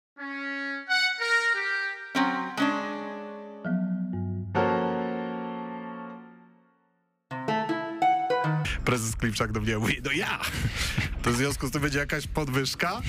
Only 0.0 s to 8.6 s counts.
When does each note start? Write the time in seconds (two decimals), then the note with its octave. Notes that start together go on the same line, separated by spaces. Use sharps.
0.18 C#4
0.90 F#5
1.21 A#4
1.55 G4
2.15 F#3 C4 C#4
2.57 G#3 C#4 D4
3.65 F3 F#3 B3
4.13 G2
4.55 F3 A#3 C#4 F#4 A4 A#4
7.31 C3
7.48 A3
7.69 E4
8.02 F#5
8.30 B4
8.44 D#3